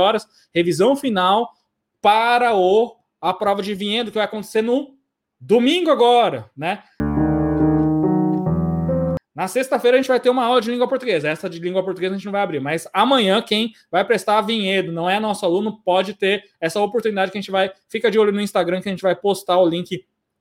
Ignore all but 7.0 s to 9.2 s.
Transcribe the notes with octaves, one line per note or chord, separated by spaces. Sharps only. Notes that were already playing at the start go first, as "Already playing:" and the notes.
Already playing: D2
D#3
D#3
F#3
E2
C4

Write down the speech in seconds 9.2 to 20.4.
Na sexta-feira a gente vai ter uma aula de língua portuguesa. Essa de língua portuguesa a gente não vai abrir, mas amanhã quem vai prestar vinhedo, não é nosso aluno, pode ter essa oportunidade que a gente vai. Fica de olho no Instagram que a gente vai postar o link